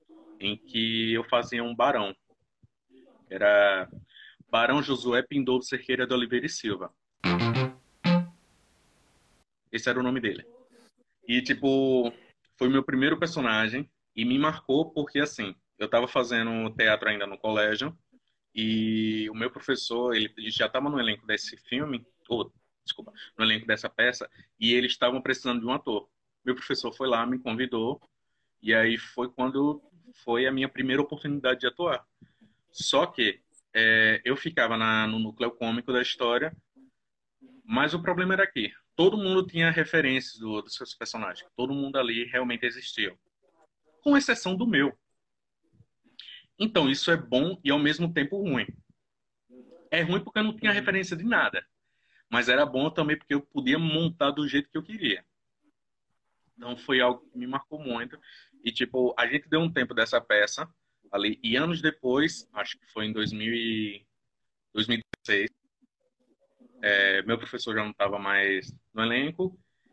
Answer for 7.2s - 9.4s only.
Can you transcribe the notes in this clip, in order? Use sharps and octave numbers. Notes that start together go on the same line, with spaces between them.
F2
A#2
C3
F3